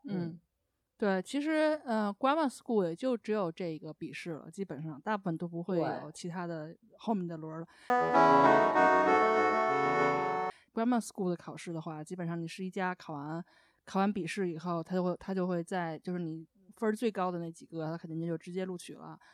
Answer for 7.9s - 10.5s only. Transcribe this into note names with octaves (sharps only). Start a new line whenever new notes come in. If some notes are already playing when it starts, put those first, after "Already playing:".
Already playing: B3
E2
E2 C#4 E4
C#3
A3 D#4 F#4
F#2
F#2 D#4 F#4
F#2
G#2 F#4 A4
A3
G#2
A3
C#3
E2
C#3
F#3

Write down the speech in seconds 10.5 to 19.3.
grammar school 的考试的话，基本上你是一家考完，考完笔试以后，他就会他就会在就是你分最高的那几个，他肯定就直接录取了。